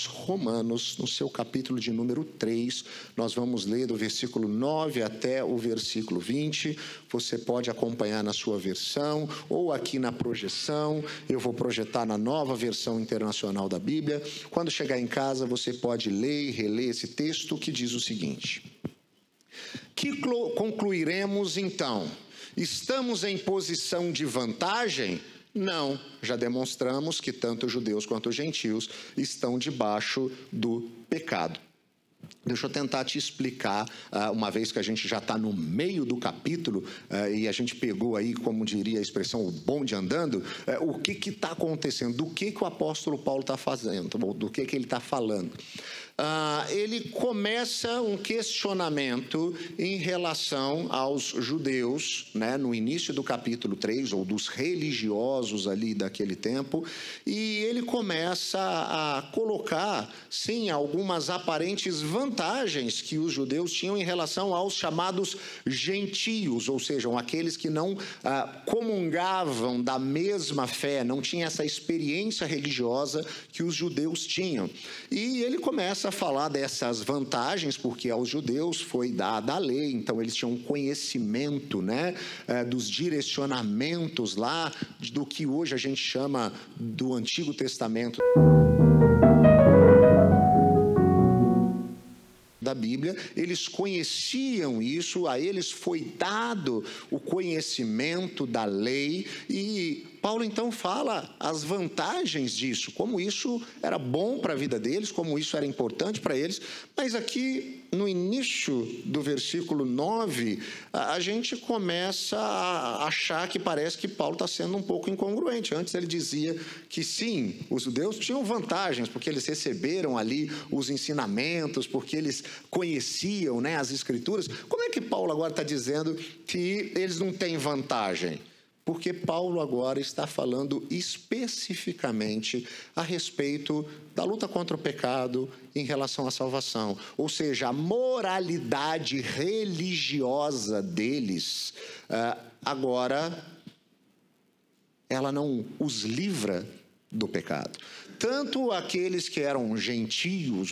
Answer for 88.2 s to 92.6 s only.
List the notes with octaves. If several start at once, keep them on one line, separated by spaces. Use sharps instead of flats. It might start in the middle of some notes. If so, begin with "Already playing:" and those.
Already playing: B4
D#2 D#3 A#3
E1
D#2 D#3 A#3
E1 A#4
D#2 D#3 A#3 E5
G#1 D#5
C#5
F#2 C#3 E3 G#3
B4
A#4
G#1 B4
D#5
F#2 C#3 E3 G#3
E5
G#1 F#5
F#2 C#3 E3 G#3
G#1 G#4
F#2 C#3 E3 G#3 F#4
B1
A#2 F#3 B3